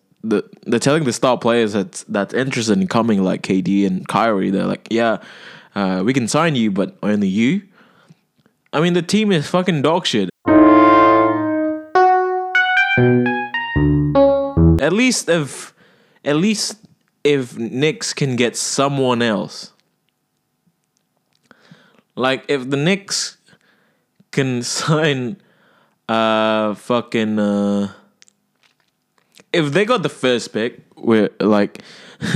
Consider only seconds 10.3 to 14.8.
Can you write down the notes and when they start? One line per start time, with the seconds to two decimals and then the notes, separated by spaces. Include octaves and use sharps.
10.48 A2 D#4 F4
11.95 F#4
12.55 F#5
12.77 G5
12.98 B2
13.26 G#5
13.54 A#5
13.76 D2
14.15 C#4
14.57 E2